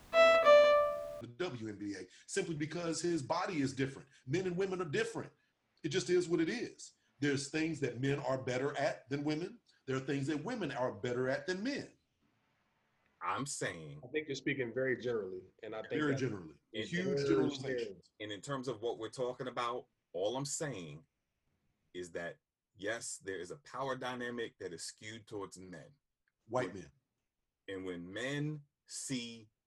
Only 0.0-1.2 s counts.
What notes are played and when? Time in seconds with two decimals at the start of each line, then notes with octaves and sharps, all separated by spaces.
0.14 E5
0.45 D5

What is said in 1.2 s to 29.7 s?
the WNBA simply because his body is different. Men and women are different. It just is what it is. There's things that men are better at than women. There are things that women are better at than men. I'm saying, I think you're speaking very generally, and I think Very generally. It- Huge Very generalizations. and in terms of what we're talking about, all I'm saying is that yes, there is a power dynamic that is skewed towards men. White men. And when men see